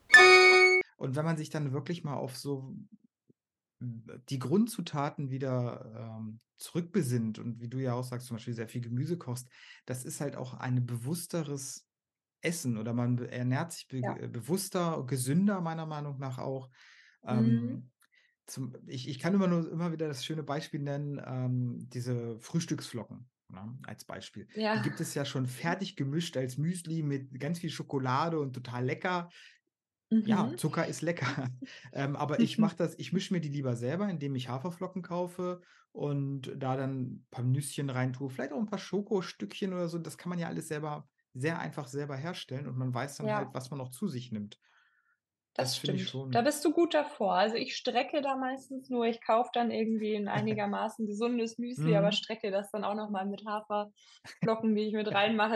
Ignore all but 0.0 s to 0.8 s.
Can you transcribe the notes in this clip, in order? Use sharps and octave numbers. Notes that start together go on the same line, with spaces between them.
F#4 D#6 A6 C#7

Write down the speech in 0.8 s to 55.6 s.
Und wenn man sich dann wirklich mal auf so die Grundzutaten wieder ähm, zurückbesinnt und wie du ja auch sagst, zum Beispiel sehr viel Gemüse kochst, das ist halt auch ein bewussteres Essen oder man ernährt sich be ja. bewusster, gesünder meiner Meinung nach auch. Ähm, mhm. zum, ich, ich kann immer nur immer wieder das schöne Beispiel nennen, ähm, diese Frühstücksflocken. Ne, als Beispiel. Ja. Die gibt es ja schon fertig gemischt als Müsli mit ganz viel Schokolade und total lecker. Mhm. Ja, Zucker ist lecker. ähm, aber ich mache das, ich mische mir die lieber selber, indem ich Haferflocken kaufe und da dann ein paar Nüsschen reintue, vielleicht auch ein paar Schokostückchen oder so. Das kann man ja alles selber, sehr einfach selber herstellen und man weiß dann ja. halt, was man noch zu sich nimmt. Das, das stimmt. Ich schon. Da bist du gut davor. Also ich strecke da meistens nur, ich kaufe dann irgendwie ein einigermaßen gesundes Müsli, mhm. aber strecke das dann auch nochmal mit Haferflocken, die ich mit reinmache.